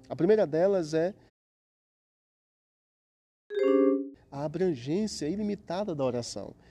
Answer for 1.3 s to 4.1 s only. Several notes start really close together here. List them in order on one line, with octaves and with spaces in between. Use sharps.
G#4 G4 C5 C#4 D4